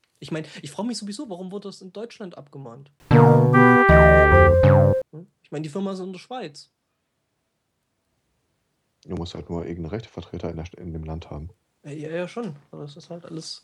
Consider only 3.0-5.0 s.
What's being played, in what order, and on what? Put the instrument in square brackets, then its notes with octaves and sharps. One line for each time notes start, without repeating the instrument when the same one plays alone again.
[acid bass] B2 [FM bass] D3 [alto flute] A#3
[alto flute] B3 [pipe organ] G4
[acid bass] D2 [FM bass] E3 [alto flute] D#5
[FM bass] F2 [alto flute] C5
[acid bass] G2 [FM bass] C#3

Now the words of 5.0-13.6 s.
Ne? Ich meine, die Firma ist in der Schweiz. Du musst halt nur irgendeinen Rechtevertreter in, der, in dem Land haben. Äh, Ja, ja, schon. Aber das ist halt alles.